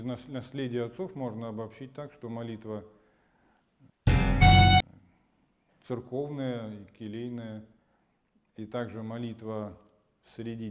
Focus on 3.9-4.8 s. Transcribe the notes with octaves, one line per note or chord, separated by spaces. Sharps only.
F1 G2 C3
F#1 F#2 A#2 D#3 F#5